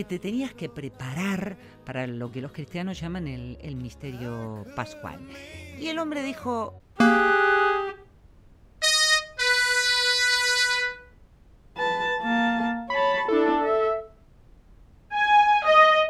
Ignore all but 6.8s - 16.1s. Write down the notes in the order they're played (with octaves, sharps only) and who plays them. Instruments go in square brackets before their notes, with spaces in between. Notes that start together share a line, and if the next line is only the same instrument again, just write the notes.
[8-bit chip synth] A#3 [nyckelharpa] G4 [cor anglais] G#4 [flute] F#6
[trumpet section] D#5
B4
[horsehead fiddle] B4 A5
A#3 A5
[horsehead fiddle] C#5 A5 [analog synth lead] B5
[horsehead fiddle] D4 E4 [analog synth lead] A4
[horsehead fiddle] E5
[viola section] G#5
D#5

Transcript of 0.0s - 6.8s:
te tenías que preparar para lo que los cristianos llaman el, misterio pascual. Y el hombre dijo,